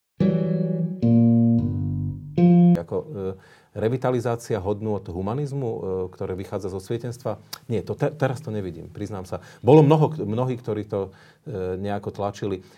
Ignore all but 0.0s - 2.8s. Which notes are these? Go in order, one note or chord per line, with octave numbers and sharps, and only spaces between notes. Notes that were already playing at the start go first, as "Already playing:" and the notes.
E3 F#3 G3
A#2
G1
F3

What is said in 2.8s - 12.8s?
Ako, e, revitalizácia hodnú od humanizmu, e, ktoré vychádza zo svietenstva? Nie, to te, teraz to nevidím, priznám sa. Bolo mnoho, mnohí, ktorí to e, nejako tlačili.